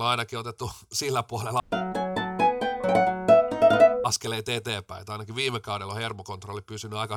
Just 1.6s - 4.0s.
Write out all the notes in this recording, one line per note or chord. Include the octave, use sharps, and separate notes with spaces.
F#3 F5
F#3 G#5
F#3 A5
B3 G#5
B3 G5
F#3
G5
F#5
F#3
B3 E5
D#4
E5
B3 F5
E5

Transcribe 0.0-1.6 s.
on ainakin otettu sillä puolella